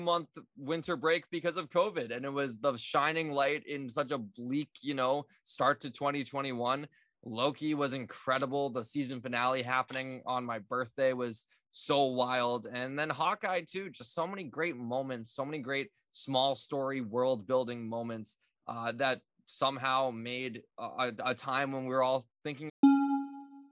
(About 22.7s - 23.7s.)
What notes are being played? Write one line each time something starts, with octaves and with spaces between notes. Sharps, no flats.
C#4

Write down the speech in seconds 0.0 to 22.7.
month winter break because of COVID, and it was the shining light in such a bleak, you know, start to 2021. Loki was incredible. The season finale happening on my birthday was so wild. And then Hawkeye, too, just so many great moments, so many great small story world building moments uh, that somehow made a, a time when we were all thinking